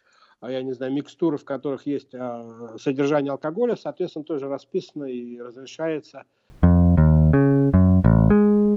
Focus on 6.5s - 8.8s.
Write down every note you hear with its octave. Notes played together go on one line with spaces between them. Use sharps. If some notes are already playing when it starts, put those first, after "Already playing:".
F2
D#2
C#3
F#2
A1
G#3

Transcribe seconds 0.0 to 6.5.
а, я не знаю, микстуры, в которых есть а, содержание алкоголя, соответственно, тоже расписано и разрешается–